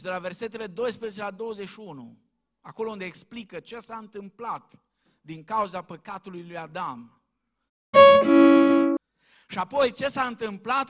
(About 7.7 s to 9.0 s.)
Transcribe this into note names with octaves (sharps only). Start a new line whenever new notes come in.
C#5
C#4 E4